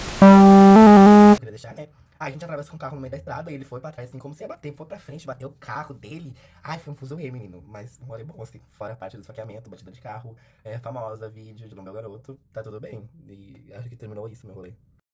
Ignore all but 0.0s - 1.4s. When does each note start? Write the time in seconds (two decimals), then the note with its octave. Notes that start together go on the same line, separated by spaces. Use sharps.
0.22 G3
0.76 A3
0.87 G#3
0.97 G3
1.06 G#3